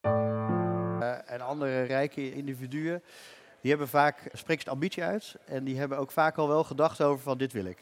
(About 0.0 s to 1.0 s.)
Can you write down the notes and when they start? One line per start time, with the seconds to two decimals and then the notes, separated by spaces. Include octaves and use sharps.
0.04 A2 D5
0.49 F3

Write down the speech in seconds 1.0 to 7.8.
en andere rijke individuen, die hebben vaak, spreekt de ambitie uit en die hebben ook vaak al wel gedacht over van dit wil ik.